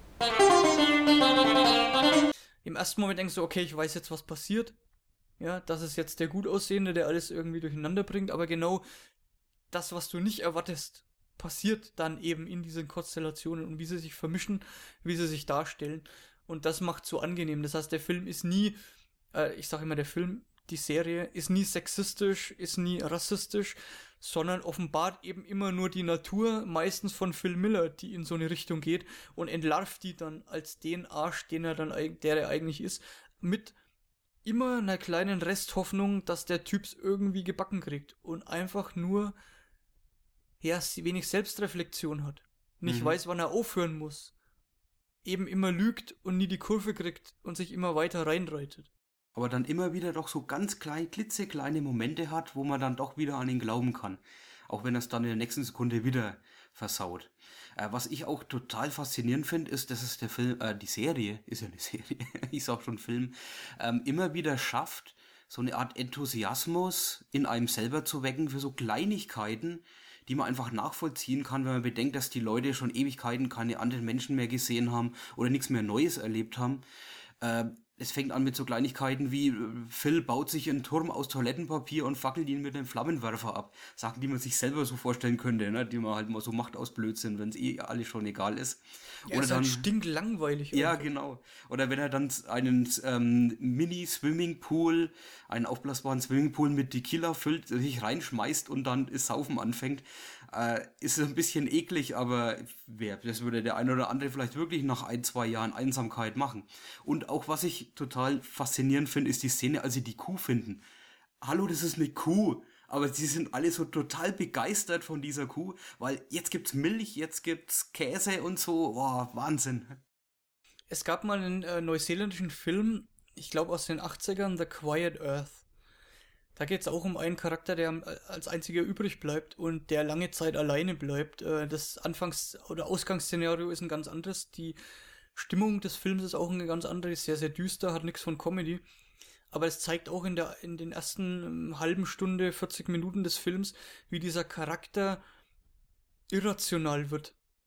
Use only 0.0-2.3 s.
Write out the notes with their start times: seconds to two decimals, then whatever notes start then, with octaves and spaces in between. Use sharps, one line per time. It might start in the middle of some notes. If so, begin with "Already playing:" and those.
0.21 A#3
0.30 A3
0.39 G4
0.50 F4
0.64 D#4
0.78 D4
1.07 D4
1.21 C4
1.36 C4
1.44 A3
1.55 C4
1.64 A#3
1.93 C4
2.02 D4
2.12 D#4